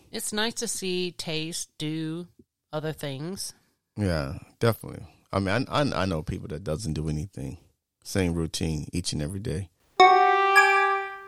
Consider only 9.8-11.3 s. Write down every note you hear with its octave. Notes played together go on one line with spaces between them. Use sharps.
F#4 G4
G#5 D6